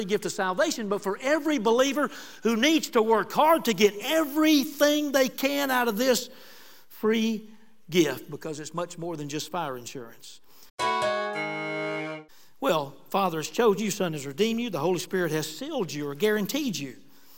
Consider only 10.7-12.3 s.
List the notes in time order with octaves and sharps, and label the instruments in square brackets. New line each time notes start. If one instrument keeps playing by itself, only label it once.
[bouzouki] A3 E4 [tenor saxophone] F#4
[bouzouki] G#3
[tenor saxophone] D#3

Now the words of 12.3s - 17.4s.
Well, Father has chosen you, Son has redeemed you, the Holy Spirit has sealed you or guaranteed you.